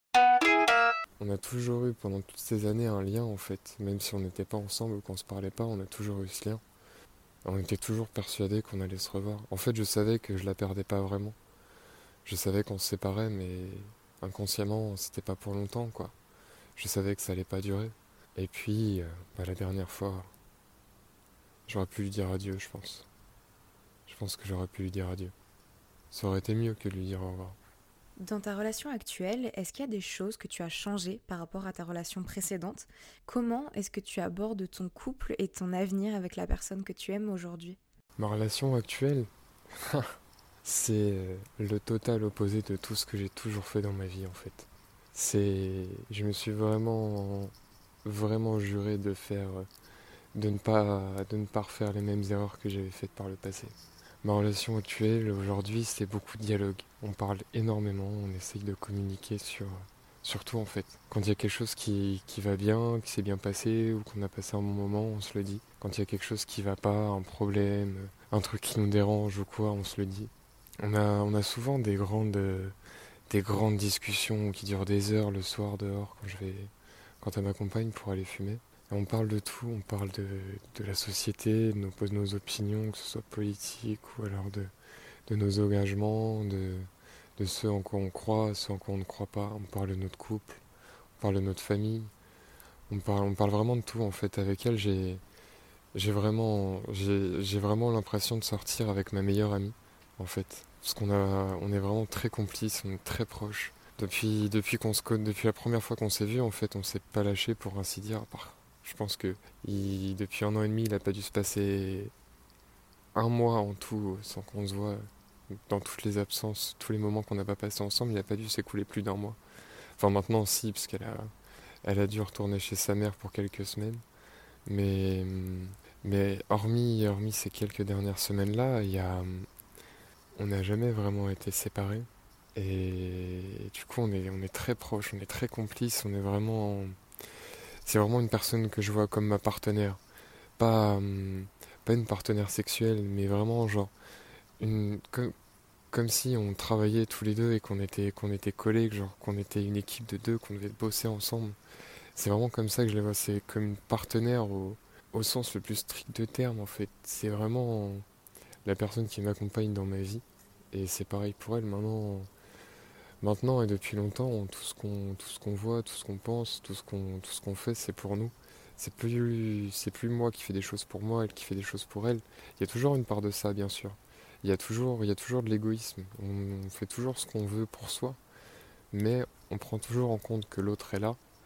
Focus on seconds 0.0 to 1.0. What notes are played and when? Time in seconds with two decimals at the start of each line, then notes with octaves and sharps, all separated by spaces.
0.14 B3
0.41 E4 G#4
0.68 A#3 E5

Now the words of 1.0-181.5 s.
on a toujours eu pendant toutes ces années un lien en fait. Même si on n'était pas ensemble ou qu'on se parlait pas, on a toujours eu ce lien. On était toujours persuadés qu'on allait se revoir. En fait, je savais que je la perdais pas vraiment. Je savais qu'on se séparait, mais inconsciemment, c'était pas pour longtemps, quoi. Je savais que ça allait pas durer. Et puis, euh, bah, la dernière fois, j'aurais pu lui dire adieu, je pense. Je pense que j'aurais pu lui dire adieu. Ça aurait été mieux que de lui dire au revoir. Dans ta relation actuelle, est-ce qu'il y a des choses que tu as changées par rapport à ta relation précédente? Comment est-ce que tu abordes ton couple et ton avenir avec la personne que tu aimes aujourd'hui? Ma relation actuelle C'est euh, le total opposé de tout ce que j'ai toujours fait dans ma vie en fait. C'est je me suis vraiment vraiment juré de faire de ne pas de ne pas refaire les mêmes erreurs que j'avais faites par le passé. Ma relation actuelle aujourd'hui, c'est beaucoup de dialogue. On parle énormément, on essaye de communiquer sur surtout en fait. Quand il y a quelque chose qui, qui va bien, qui s'est bien passé ou qu'on a passé un bon moment, on se le dit. Quand il y a quelque chose qui va pas, un problème, un truc qui nous dérange ou quoi, on se le dit. On a, on a souvent des grandes, des grandes discussions qui durent des heures le soir dehors quand je vais, quand elle m'accompagne pour aller fumer on parle de tout, on parle de, la société, de nos, opinions, que ce soit politique ou alors de, nos engagements, de, ce en quoi on croit, ce en quoi on ne croit pas. On parle de notre couple, on parle de notre famille. On parle, vraiment de tout en fait. Avec elle, j'ai, vraiment, l'impression de sortir avec ma meilleure amie en fait. Parce qu'on est vraiment très complices, on est très proches. Depuis, la première fois qu'on s'est vu, en fait, on s'est pas lâché pour ainsi dire, je pense que depuis un an et demi, il n'a pas dû se passer un mois en tout sans qu'on se voit dans toutes les absences, tous les moments qu'on n'a pas passé ensemble, il n'a pas dû s'écouler plus d'un mois. Enfin maintenant si, parce qu'elle a, elle a dû retourner chez sa mère pour quelques semaines. Mais, mais hormis, hormis ces quelques dernières semaines-là, il y a, on n'a jamais vraiment été séparés. Et du coup, on est, on est très proches, on est très complices, on est vraiment c'est vraiment une personne que je vois comme ma partenaire. Pas, hum, pas une partenaire sexuelle, mais vraiment genre une, comme, comme si on travaillait tous les deux et qu'on était, qu'on était collés, genre qu'on était une équipe de deux, qu'on devait bosser ensemble. C'est vraiment comme ça que je les vois. C'est comme une partenaire au, au sens le plus strict de terme en fait. C'est vraiment la personne qui m'accompagne dans ma vie. Et c'est pareil pour elle maintenant maintenant et depuis longtemps, tout ce qu'on tout ce qu'on voit, tout ce qu'on pense, tout ce qu'on tout ce qu'on fait, c'est pour nous. C'est plus c'est plus moi qui fais des choses pour moi, elle qui fait des choses pour elle. Il y a toujours une part de ça, bien sûr. Il y a toujours il y a toujours de l'égoïsme. On, fait toujours ce qu'on veut pour soi, mais on prend toujours en compte que l'autre est là